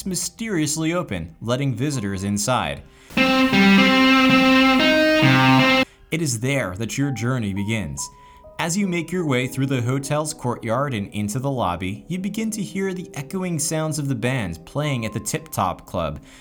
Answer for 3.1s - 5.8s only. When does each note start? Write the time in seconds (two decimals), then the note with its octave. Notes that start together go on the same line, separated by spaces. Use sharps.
3.18 C4
3.53 G3
3.78 C4
4.30 C4
4.80 D#4
5.23 C3
5.59 C4